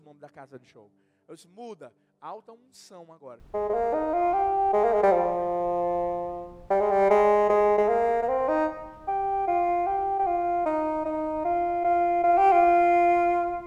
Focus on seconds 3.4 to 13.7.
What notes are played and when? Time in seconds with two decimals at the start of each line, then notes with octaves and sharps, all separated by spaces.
3.54 G#3
3.69 G#3
3.74 A#3
3.94 D#4
4.14 F4
4.33 G4
4.73 G#3
4.84 A#3
4.93 G#3
5.03 G3
5.12 F3
6.70 G3
6.81 G#3
6.91 G3
7.10 G#3
7.49 G#3
7.78 G#3
7.89 A#3
8.22 A#3
8.29 C4
8.48 D#4
9.08 G4
9.47 F4
9.86 G4
10.19 G4
10.26 F4
10.66 D#4
11.05 D#4
11.45 F4
11.85 F4
12.24 F4
12.38 G4
12.52 F4